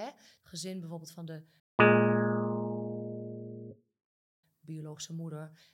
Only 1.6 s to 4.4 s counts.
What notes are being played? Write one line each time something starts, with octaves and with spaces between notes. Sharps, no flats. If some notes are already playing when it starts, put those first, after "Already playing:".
A#2 G#3